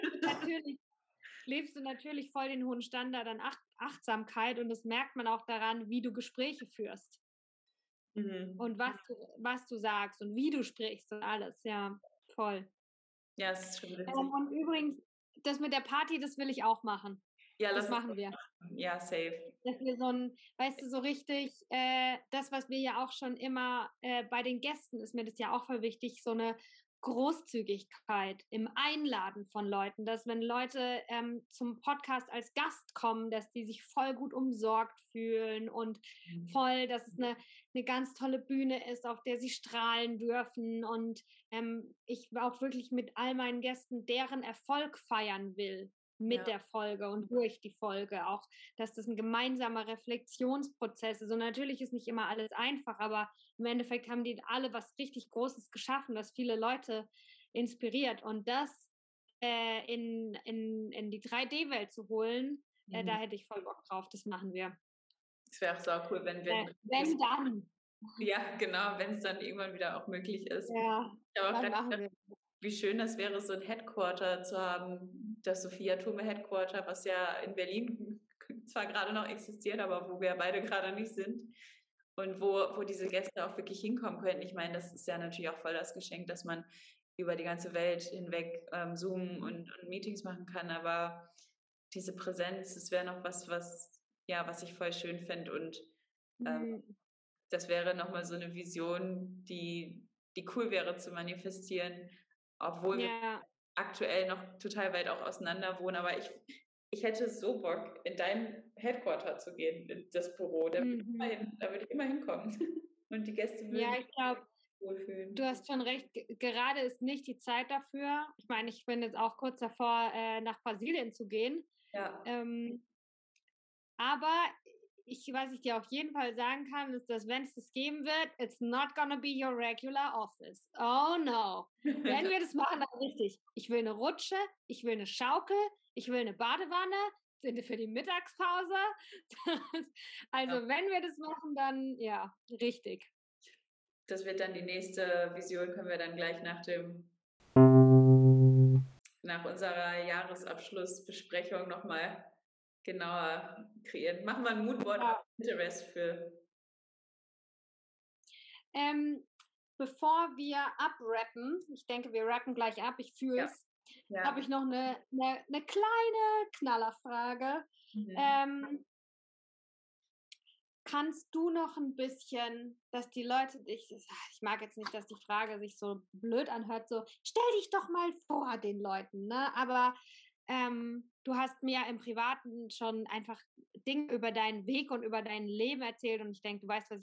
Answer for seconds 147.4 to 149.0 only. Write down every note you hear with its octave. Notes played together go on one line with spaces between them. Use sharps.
C3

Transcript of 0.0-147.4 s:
natürlich lebst du natürlich voll den hohen Standard an Ach Achtsamkeit und das merkt man auch daran, wie du Gespräche führst. mhm. und was du, was du sagst und wie du sprichst und alles. Ja, voll. Ja, es ist schon. Ähm, und übrigens, das mit der Party, das will ich auch machen. Ja, das machen wir. Machen. Ja, safe. Dass wir so ein, weißt du, so richtig, äh, das, was wir ja auch schon immer äh, bei den Gästen ist mir das ja auch voll wichtig, so eine Großzügigkeit im Einladen von Leuten, dass wenn Leute ähm, zum Podcast als Gast kommen, dass die sich voll gut umsorgt fühlen und mhm. voll, dass es eine, eine ganz tolle Bühne ist, auf der sie strahlen dürfen und ähm, ich auch wirklich mit all meinen Gästen deren Erfolg feiern will mit ja. der Folge und durch die Folge. Auch, dass das ein gemeinsamer Reflexionsprozess ist. Und natürlich ist nicht immer alles einfach, aber im Endeffekt haben die alle was richtig Großes geschaffen, das viele Leute inspiriert. Und das äh, in, in, in die 3D-Welt zu holen, mhm. äh, da hätte ich voll Bock drauf. Das machen wir. Es wäre auch so cool, wenn wir. Äh, wenn dann. Ja, genau, wenn es dann irgendwann wieder auch möglich ist. Ja, dann machen wir wie schön das wäre, so ein Headquarter zu haben, das Sophia Thume Headquarter, was ja in Berlin zwar gerade noch existiert, aber wo wir beide gerade nicht sind. Und wo, wo diese Gäste auch wirklich hinkommen könnten. Ich meine, das ist ja natürlich auch voll das Geschenk, dass man über die ganze Welt hinweg ähm, Zoom und, und Meetings machen kann. Aber diese Präsenz, das wäre noch was, was, ja, was ich voll schön finde. Und ähm, mhm. das wäre nochmal so eine Vision, die, die cool wäre zu manifestieren, obwohl ja. wir aktuell noch total weit auch auseinander wohnen. Aber ich, ich hätte so Bock, in dein Headquarter zu gehen, in das Büro. Da, mhm. würde, da würde ich immer hinkommen. Und die Gäste würden ja, ich glaube, Du hast schon recht, gerade ist nicht die Zeit dafür. Ich meine, ich bin jetzt auch kurz davor, äh, nach Brasilien zu gehen. Ja. Ähm, aber ich, was ich dir auf jeden Fall sagen kann, ist, dass wenn es das geben wird, it's not gonna be your regular office. Oh no. wenn wir das machen, dann richtig. Ich will eine Rutsche, ich will eine Schaukel, ich will eine Badewanne für die Mittagspause. also ja. wenn wir das machen, dann ja, richtig. Das wird dann die nächste Vision, können wir dann gleich nach dem,